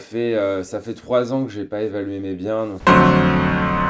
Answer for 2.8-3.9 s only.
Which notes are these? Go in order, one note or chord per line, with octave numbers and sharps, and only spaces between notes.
F2 D3 F#3 A3 C5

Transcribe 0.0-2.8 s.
fait, euh, ça fait trois ans que j'ai pas évalué mes biens, donc